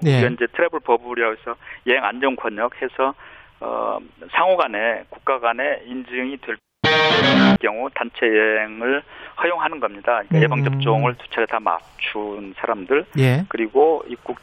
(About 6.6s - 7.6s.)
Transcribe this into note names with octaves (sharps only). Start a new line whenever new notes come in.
A#4 G5
F4 A4
C3 C#5
C2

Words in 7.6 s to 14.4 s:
경우 단체 여행을 허용하는 겁니다. 그러니까 음. 예방 접종을 두 차례 다 맞춘 사람들 예. 그리고 입국